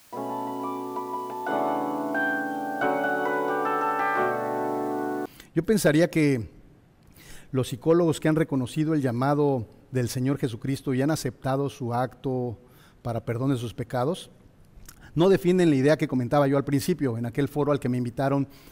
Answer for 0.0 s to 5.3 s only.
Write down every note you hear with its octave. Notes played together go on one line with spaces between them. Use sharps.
B2 A3 C#4 B5
A5
B5
D6
B5
B5
A5
C#3 E3 A3 D4 F#5
G5
D3 F#3 C#4 F#5
F#5
B4
G4
A4
A4
G4
B2 A3 D4 F#4